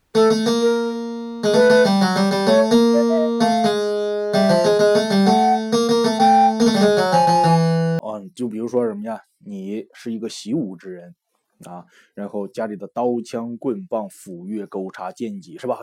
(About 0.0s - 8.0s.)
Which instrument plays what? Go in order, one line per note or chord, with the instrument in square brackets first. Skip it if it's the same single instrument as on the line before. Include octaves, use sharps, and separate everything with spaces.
[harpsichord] A3 [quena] A4
[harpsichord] A3
A#3
[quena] A#4
[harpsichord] G#3
[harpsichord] A3 [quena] B4
[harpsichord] A3
G3
F#3
G3
G3
[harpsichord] A3 [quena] C#5
[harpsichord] A#3
[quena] D5
E5
D#5
[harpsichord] A3 [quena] F5
[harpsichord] G#3
[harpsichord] G3 [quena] E5
[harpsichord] F3
G#3
G#3
A3
G3
[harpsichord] A3 [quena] F#5
[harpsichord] A#3
A#3
A3
[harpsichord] A3 [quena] G5
[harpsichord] A#3
A3
G3
G#3
F#3
[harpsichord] F3 [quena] G#5
[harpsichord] F3
E3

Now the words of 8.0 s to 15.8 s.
啊，就比如说什么呀？你是一个习武之人啊，然后家里的刀枪棍棒斧钺钩叉剑戟是吧？